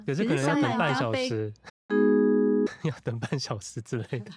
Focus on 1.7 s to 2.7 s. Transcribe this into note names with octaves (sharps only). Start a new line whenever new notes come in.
G#3 B3 D#4 F#4 G#4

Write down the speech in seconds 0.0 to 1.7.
可是可能要等半小时，